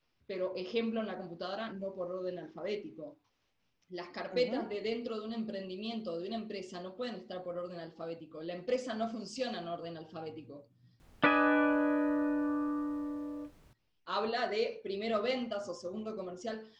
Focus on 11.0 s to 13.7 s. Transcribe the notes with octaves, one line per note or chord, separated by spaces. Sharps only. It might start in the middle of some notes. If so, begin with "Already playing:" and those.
D4 B4 D5 D#5 G#5